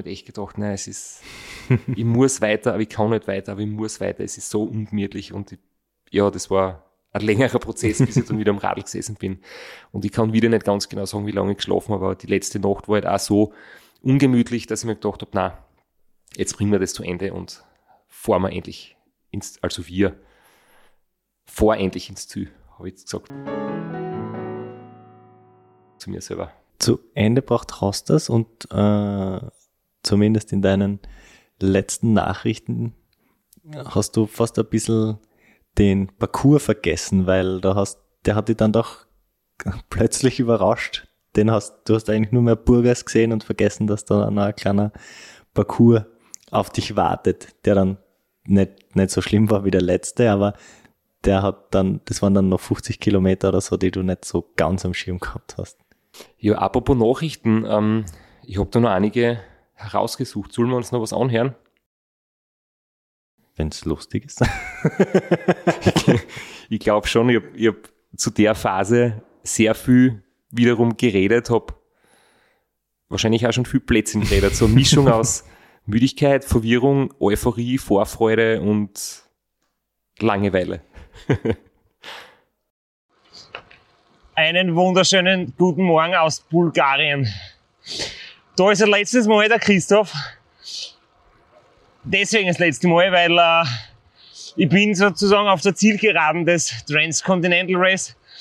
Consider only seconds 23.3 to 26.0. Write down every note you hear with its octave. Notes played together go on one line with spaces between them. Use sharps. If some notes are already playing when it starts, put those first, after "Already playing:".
Already playing: C#3
G#3 D4 A4 C#5
E3
B3 F#4
A2
F#3 B3 D4
B3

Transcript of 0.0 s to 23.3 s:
echt gedacht, nein, es ist, ich muss weiter, aber ich kann nicht weiter, aber ich muss weiter. Es ist so ungemütlich und ich, ja, das war ein längerer Prozess, bis ich dann wieder am Radl gesessen bin. Und ich kann wieder nicht ganz genau sagen, wie lange ich geschlafen habe, aber die letzte Nacht war halt auch so ungemütlich, dass ich mir gedacht habe, nein, jetzt bringen wir das zu Ende und fahren wir endlich ins, also wir vor endlich ins Ziel, habe ich gesagt